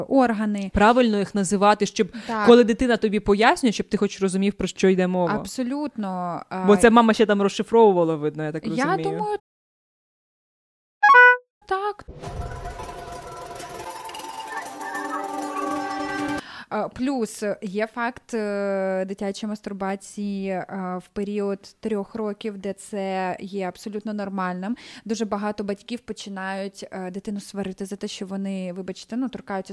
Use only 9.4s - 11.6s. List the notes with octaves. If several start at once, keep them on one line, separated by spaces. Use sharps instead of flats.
G#5
C#6
B4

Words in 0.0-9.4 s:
органи. Правильно їх називати, щоб Так, коли дитина тобі пояснює, щоб ти хоч розумів, про що йде мова. абсолютно. Бо це мама ще там розшифровувала, видно, я так розумію. Я думаю,